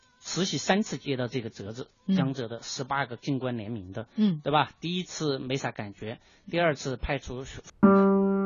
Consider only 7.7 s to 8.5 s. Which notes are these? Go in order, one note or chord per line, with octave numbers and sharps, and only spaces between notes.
G3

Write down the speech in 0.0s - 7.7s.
慈禧三次接到这个折子，江浙的十八个进官联名的，嗯，对吧？第一次没啥感觉，第二次派出